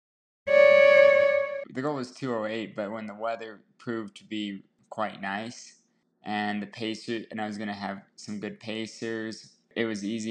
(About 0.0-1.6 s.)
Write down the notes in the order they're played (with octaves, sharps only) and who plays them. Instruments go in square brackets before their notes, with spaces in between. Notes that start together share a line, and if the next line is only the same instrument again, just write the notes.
[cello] C#5 [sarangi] D5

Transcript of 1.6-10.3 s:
The goal was 208, but when the weather proved to be quite nice and the pacer, and I was going to have some good pacers, it was easy